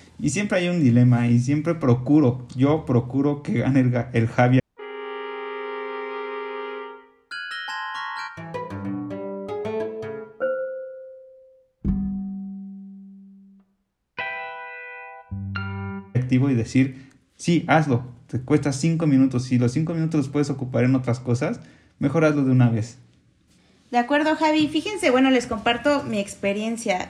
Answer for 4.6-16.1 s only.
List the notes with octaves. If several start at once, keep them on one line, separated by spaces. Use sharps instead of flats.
C4 G4 G#4 A#4
F6 F#6 G#6 D#7 F#7
E6 F6 A#6 E7 G7
G#5 A5 C6 G#6 A#6 E7
A5 A#5 C#6 F6 A#6 B6
A5 F6 G6 D7 E7
E3
B4
G2
B2
G3
G#4
A3
E4
C#3
B4 C5
G3 B3
B4 E5 G5
G2
G3 F6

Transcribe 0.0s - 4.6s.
y siempre hay un dilema y siempre procuro, yo procuro que gane el, el Javi